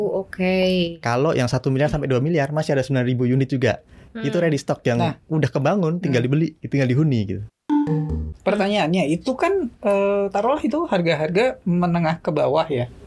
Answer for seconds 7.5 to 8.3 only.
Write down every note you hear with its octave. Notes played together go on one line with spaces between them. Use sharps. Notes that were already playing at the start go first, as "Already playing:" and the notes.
D4
D#3
D#2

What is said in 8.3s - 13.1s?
Pertanyaannya itu kan eh, taruhlah itu harga-harga menengah ke bawah ya.